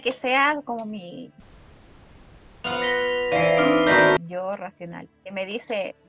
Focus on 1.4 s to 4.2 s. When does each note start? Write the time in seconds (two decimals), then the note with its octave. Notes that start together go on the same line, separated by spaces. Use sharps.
2.64 B3 F4 F#5 F7
2.82 A#6 B6 G7
3.32 E3 E4 D5 F5 C7 D#7
3.57 C4 D4 D#4 D5 F6 D7
3.87 D#3 A3 B3 F#4 D5 G6 A#6 B6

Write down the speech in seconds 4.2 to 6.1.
yo racional, que me dice,